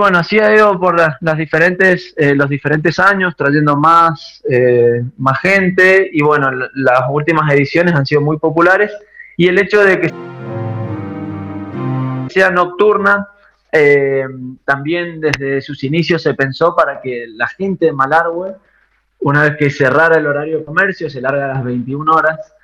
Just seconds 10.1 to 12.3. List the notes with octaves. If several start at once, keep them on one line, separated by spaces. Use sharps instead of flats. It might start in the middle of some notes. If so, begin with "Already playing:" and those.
Already playing: C3 F3 C4 F4 A#4
A2
G2 D#3 A3 D#4
G2
C3 D#3 G3 C4 F4 C5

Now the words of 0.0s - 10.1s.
bueno, así ha ido por las, diferentes, eh, los diferentes años, trayendo más, eh, más gente, y bueno, las últimas ediciones han sido muy populares, y el hecho de que